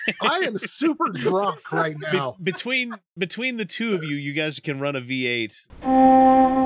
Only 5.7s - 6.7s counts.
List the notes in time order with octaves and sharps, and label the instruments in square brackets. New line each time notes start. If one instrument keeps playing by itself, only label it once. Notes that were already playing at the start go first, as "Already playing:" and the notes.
[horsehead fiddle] C4